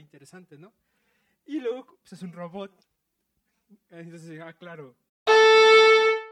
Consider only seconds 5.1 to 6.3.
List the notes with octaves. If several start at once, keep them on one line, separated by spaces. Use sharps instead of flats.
A4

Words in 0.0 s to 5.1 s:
interesante, ¿no? Y luego, pues es un robot. Entonces, ah, claro,